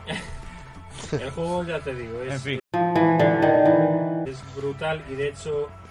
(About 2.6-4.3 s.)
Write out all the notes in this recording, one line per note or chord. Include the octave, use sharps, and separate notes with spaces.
F3
E3
D3
D#3
E3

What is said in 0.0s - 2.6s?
El juego, ya te digo, es, En fin.